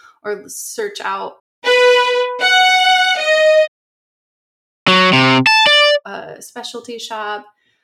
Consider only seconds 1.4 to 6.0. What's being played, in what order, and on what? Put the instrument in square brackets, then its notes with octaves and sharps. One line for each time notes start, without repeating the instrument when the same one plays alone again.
[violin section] B4
F#5
D#5
[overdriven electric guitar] F#3
C3
A5
D5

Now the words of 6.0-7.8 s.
a specialty shop.